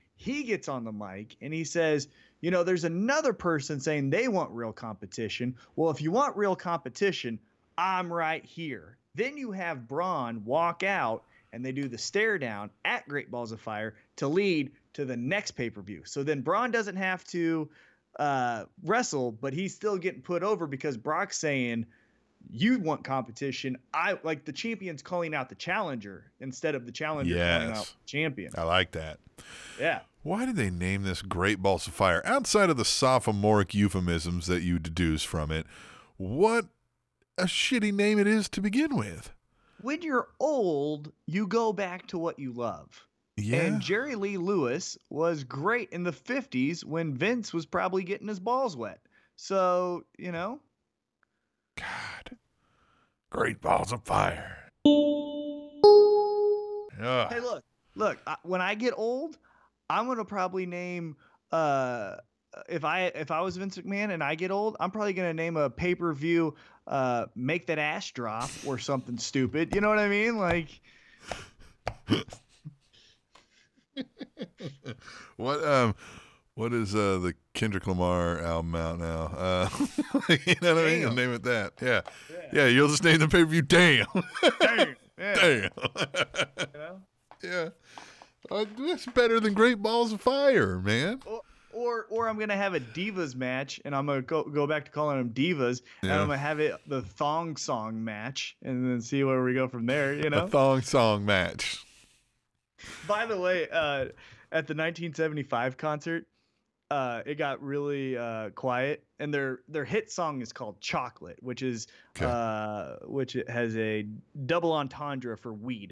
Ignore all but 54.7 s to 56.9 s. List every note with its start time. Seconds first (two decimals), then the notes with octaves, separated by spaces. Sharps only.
54.85 D4
55.84 G#4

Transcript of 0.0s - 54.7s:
he gets on the mic and he says, you know, there's another person saying they want real competition. Well, if you want real competition, I'm right here. Then you have Braun walk out and they do the stare down at Great Balls of Fire to lead to the next pay per view. So then Braun doesn't have to uh, wrestle, but he's still getting put over because Brock's saying, you want competition. I like the champion's calling out the challenger instead of the challenger calling out the champion. I like that. Yeah. Why did they name this Great Balls of Fire? Outside of the sophomoric euphemisms that you deduce from it, what a shitty name it is to begin with. When you're old, you go back to what you love. Yeah. And Jerry Lee Lewis was great in the 50s when Vince was probably getting his balls wet. So, you know, God. Great Balls of Fire.